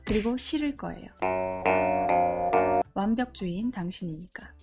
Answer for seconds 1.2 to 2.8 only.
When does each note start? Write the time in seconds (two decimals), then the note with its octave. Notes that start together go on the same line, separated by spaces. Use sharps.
1.22 F#2 F#3
1.65 F#2 A#3 D4 F#4
2.09 F2 F#3
2.53 F#2 A#3 D4 F#4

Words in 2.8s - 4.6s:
완벽주의인 당신이니까.